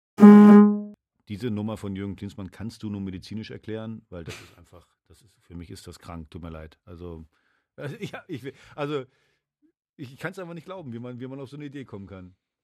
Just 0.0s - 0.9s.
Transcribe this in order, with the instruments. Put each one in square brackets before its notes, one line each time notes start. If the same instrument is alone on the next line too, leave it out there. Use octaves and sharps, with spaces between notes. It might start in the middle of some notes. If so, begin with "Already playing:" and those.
[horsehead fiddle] G#3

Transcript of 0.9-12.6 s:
diese Nummer von Jürgen Klinsmann kannst du nur medizinisch erklären, weil das ist einfach, das ist, für mich ist das krank, tut mir leid. Also, also ja, ich, also ich kann es einfach nicht glauben, wie man, wie man auf so eine Idee kommen kann.